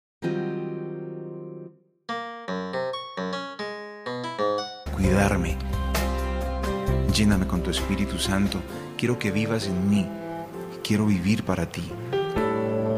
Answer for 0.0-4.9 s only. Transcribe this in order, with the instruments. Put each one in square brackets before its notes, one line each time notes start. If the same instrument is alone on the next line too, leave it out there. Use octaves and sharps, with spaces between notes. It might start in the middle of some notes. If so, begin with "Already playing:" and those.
[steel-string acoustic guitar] D#3 F#3 G3 C4 F4 D#5
[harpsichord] A#3
F#2
C3
C#6
F#2
C#4
G#3
B2
E4
G#2
F#5